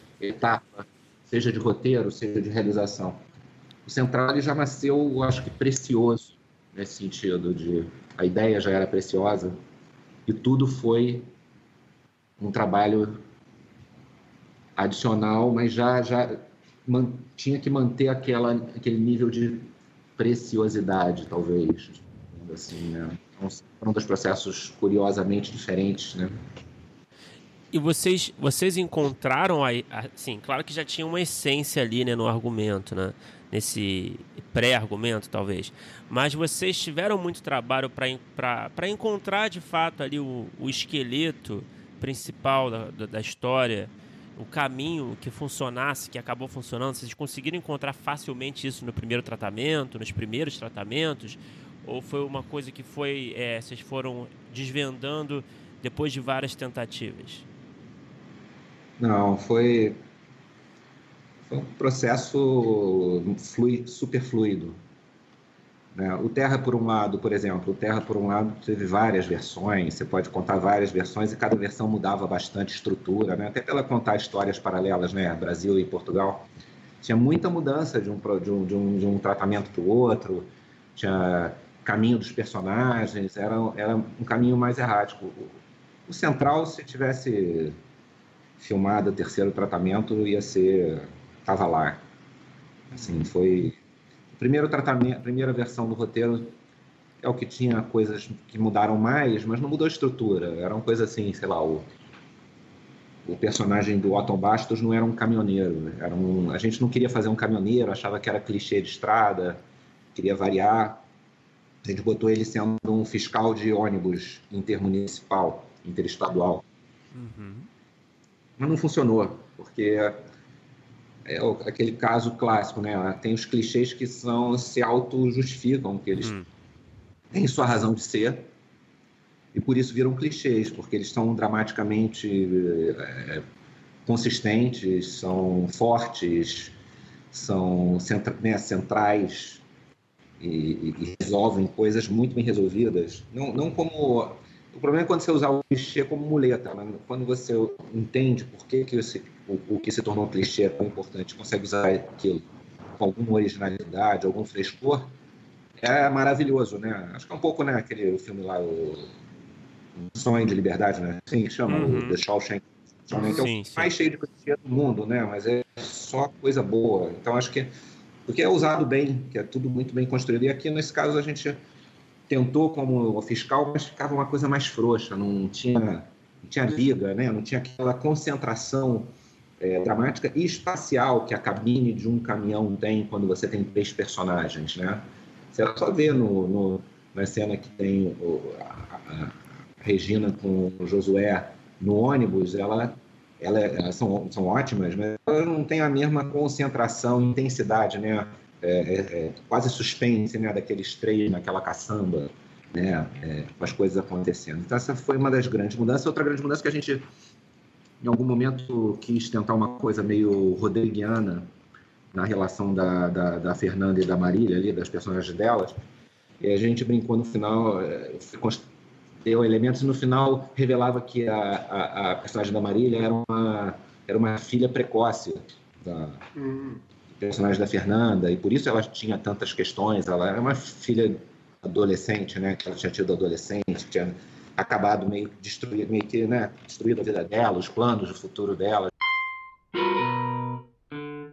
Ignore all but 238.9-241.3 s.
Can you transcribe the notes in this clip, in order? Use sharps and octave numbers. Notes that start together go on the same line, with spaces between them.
C6
G3 F4 F#4 A#4 B4
B2 A#4 B4
D3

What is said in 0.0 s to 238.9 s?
etapa seja de roteiro, seja de realização. O Central ele já nasceu, eu acho que precioso nesse sentido de a ideia já era preciosa e tudo foi um trabalho adicional, mas já já man, tinha que manter aquela aquele nível de preciosidade, talvez, assim, né? Então, foram dois processos curiosamente diferentes, né? E vocês, vocês encontraram assim, claro que já tinha uma essência ali, né, no argumento, né? Nesse pré-argumento, talvez. Mas vocês tiveram muito trabalho para encontrar, de fato, ali o, o esqueleto principal da, da, da, história, o caminho que funcionasse, que acabou funcionando. Vocês conseguiram encontrar facilmente isso no primeiro tratamento, nos primeiros tratamentos? Ou foi uma coisa que foi, é, vocês foram desvendando depois de várias tentativas? Não, foi, foi um processo flui, super fluido. Né? O Terra, por um lado, por exemplo, o Terra, por um lado, teve várias versões, você pode contar várias versões e cada versão mudava bastante estrutura, né? até pela contar histórias paralelas, né? Brasil e Portugal. Tinha muita mudança de um, de um, de um, de um tratamento para o outro, tinha caminho dos personagens, era, era um caminho mais errático. O central, se tivesse filmada, terceiro tratamento ia ser tava lá. Assim, foi o primeiro tratamento, a primeira versão do roteiro é o que tinha coisas que mudaram mais, mas não mudou a estrutura. Era uma coisa assim, sei lá, o, o personagem do Otto Bastos não era um caminhoneiro. Era um, a gente não queria fazer um caminhoneiro, achava que era clichê de estrada, queria variar. A gente botou ele sendo um fiscal de ônibus intermunicipal, interestadual. Uhum mas não funcionou, porque é aquele caso clássico, né? Tem os clichês que são se auto-justificam, que eles hum. têm sua razão de ser, e por isso viram clichês, porque eles são dramaticamente é, consistentes, são fortes, são centra, né, centrais e, e, resolvem coisas muito bem resolvidas. Não, não como o problema é quando você usar o clichê como muleta, né? quando você entende por que, que esse, o, o, que se tornou um clichê é tão importante, consegue usar aquilo com alguma originalidade, algum frescor, é maravilhoso, né? Acho que é um pouco, né, aquele filme lá, o, Sonho de Liberdade, né? Sim, que chama uhum. o The Shawshank. que é o sim. mais cheio de clichê do mundo, né? Mas é só coisa boa. Então acho que porque é usado bem, que é tudo muito bem construído. E aqui nesse caso a gente tentou como fiscal, mas ficava uma coisa mais frouxa, não tinha, não tinha liga, né? não tinha aquela concentração é, dramática e espacial que a cabine de um caminhão tem quando você tem três personagens. Né? Você só vê no, no na cena que tem o, a, a, Regina com o Josué no ônibus, ela, ela, elas são, são ótimas, mas ela não tem a mesma concentração, intensidade, né? É, é, é, quase suspense, né, daqueles três naquela caçamba, né, é, com as coisas acontecendo. Então essa foi uma das grandes mudanças. Outra grande mudança que a gente, em algum momento, quis tentar uma coisa meio rodriguiana na relação da, da, da Fernanda e da Marília ali, das personagens delas. E a gente brincou no final, deu elementos e no final revelava que a, a, a personagem da Marília era uma, era uma filha precoce da, uhum personagem da Fernanda, e por isso ela tinha tantas questões. Ela era uma filha adolescente, né? Que ela tinha tido adolescente, tinha acabado meio destruído, meio que, né, destruído a vida dela, os planos do futuro dela,